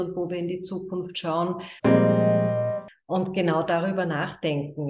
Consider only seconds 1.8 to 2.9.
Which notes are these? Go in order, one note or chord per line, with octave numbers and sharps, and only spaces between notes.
A#2 F3 G3 G#3 A#3 C4 D#5